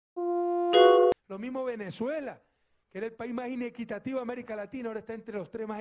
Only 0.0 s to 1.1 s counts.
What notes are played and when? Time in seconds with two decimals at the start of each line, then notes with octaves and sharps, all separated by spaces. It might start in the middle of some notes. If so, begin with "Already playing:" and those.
0.18 F4
0.73 F#4 G#4 B4 F5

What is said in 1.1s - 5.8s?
Lo mismo Venezuela, que era el país más inequitativo de América Latina, ahora está entre los tres más